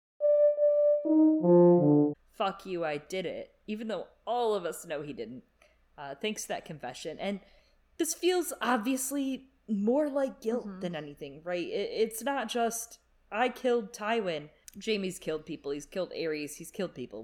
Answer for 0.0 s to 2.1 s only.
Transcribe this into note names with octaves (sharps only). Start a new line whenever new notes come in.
D5
D5
D#4
F3
D3